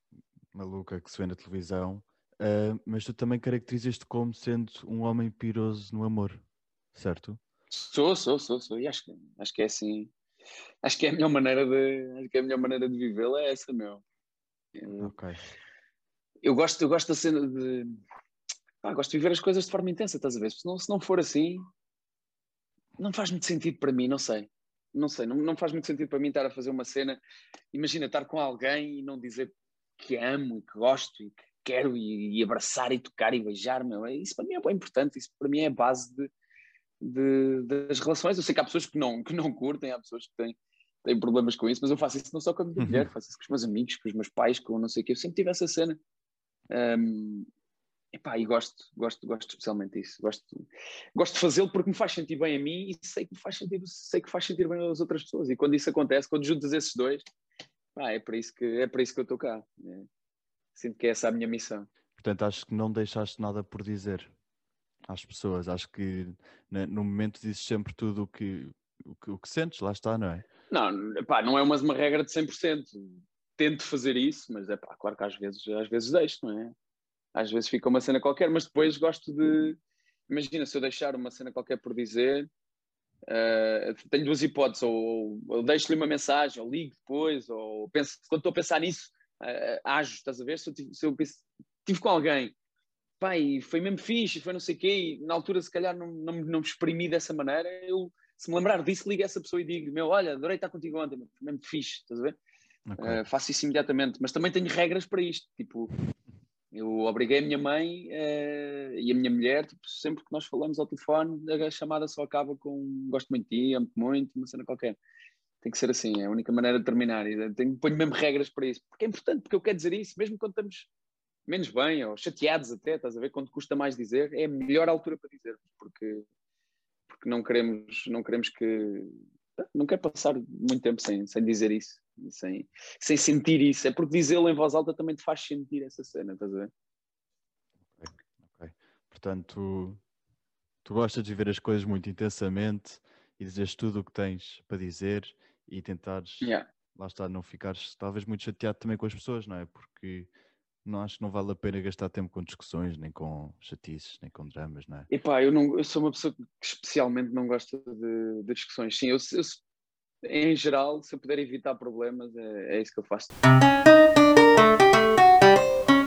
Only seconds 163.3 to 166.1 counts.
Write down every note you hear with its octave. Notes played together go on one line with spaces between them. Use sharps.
C3
C#4
D#4
D4
A#4
A3
G4
A3
F#4
G3
C5
C#4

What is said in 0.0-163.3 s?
maluca que se vê na televisão, uh, mas tu também caracterizas-te como sendo um homem piroso no amor, certo? Sou, sou, sou, sou. E acho que, acho que é assim. Acho que é a melhor maneira de, acho que é a melhor maneira de vivê-la é essa, meu. Eu, ok. Eu gosto, eu gosto da cena de. Pá, gosto de viver as coisas de forma intensa, estás a ver? Se não, se não for assim, não faz muito sentido para mim, não sei. Não sei, não, não faz muito sentido para mim estar a fazer uma cena. Imagina estar com alguém e não dizer que amo e que gosto e que quero e, e abraçar e tocar e beijar, meu, é, isso para mim é bem importante, isso para mim é a base de, de, das relações. Eu sei que há pessoas que não, que não curtem, há pessoas que têm, têm problemas com isso, mas eu faço isso não só com a minha uhum. mulher, faço isso com os meus amigos, com os meus pais, com não sei o que, eu sempre tive essa cena. Um, epá, e gosto, gosto, gosto especialmente disso. Gosto, gosto de fazê-lo porque me faz sentir bem a mim e sei que faz sentido, sei que faz sentir bem às outras pessoas. E quando isso acontece, quando juntas esses dois, ah, é para isso que, é para isso que eu estou cá. É. Sinto que essa é a minha missão. Portanto, acho que não deixaste nada por dizer às pessoas. Acho que né, no momento dizes sempre tudo o que, o que, o que sentes, lá está, não é? Não, pá, não é uma, uma regra de 100%. Tento fazer isso, mas é pá, claro que às vezes, às vezes deixo, não é? Às vezes fica uma cena qualquer, mas depois gosto de. Imagina se eu deixar uma cena qualquer por dizer, Uh, tenho duas hipóteses, ou, ou deixo-lhe uma mensagem, ou ligo depois, ou penso, quando estou a pensar nisso, uh, ajo, estás a ver? Se eu, tive, se eu penso, tive com alguém, pai, foi mesmo fixe, foi não sei o quê, e na altura se calhar não, não, não me exprimi dessa maneira, eu, se me lembrar disso, ligo a essa pessoa e digo, meu, olha, adorei estar contigo ontem, foi mesmo fixe, estás a ver? Okay. Uh, faço isso imediatamente, mas também tenho regras para isto, tipo, eu obriguei a minha mãe uh, e a minha mulher, tipo, sempre que nós falamos ao telefone, a chamada só acaba com gosto muito de ti, amo-te muito, uma cena qualquer. Tem que ser assim, é a única maneira de terminar. E tenho, ponho mesmo regras para isso, porque é importante, porque eu quero dizer isso, mesmo quando estamos menos bem ou chateados até, estás a ver? Quando custa mais dizer, é a melhor altura para dizer, porque, porque não, queremos, não queremos que. Não quero passar muito tempo sem, sem dizer isso sem, sem sentir isso. É porque dizê-lo em voz alta também te faz sentir essa cena, estás a ver? Ok, ok. Portanto, tu, gostas de ver as coisas muito intensamente e dizes tudo o que tens para dizer e tentares, yeah. lá está, não ficares talvez muito chateado também com as pessoas, não é? Porque não acho que não vale a pena gastar tempo com discussões, nem com chatices, nem com dramas, não é? Epá, eu, não, eu sou uma pessoa que especialmente não gosta de, de discussões. Sim, eu, eu, em geral, se eu puder evitar problemas, é, é isso que eu faço.